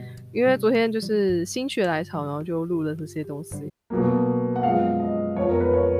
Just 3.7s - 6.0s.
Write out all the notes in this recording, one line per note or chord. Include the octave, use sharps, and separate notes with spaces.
B2 F#3 A#3
F#5
F#2 F3 G#3 B3 F5
D#5
F2 F3 B3 C#5
A#4
B4
C#5